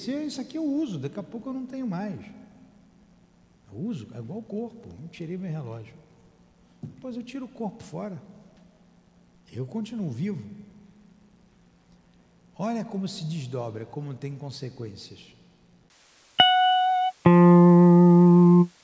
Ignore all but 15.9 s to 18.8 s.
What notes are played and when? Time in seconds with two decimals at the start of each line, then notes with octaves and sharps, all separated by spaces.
16.40 F#5
17.26 F3